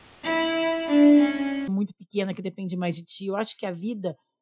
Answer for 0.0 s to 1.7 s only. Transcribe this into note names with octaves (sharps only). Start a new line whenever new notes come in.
E4
D4
C#4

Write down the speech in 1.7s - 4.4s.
muito pequena, que depende mais de ti. Eu acho que a vida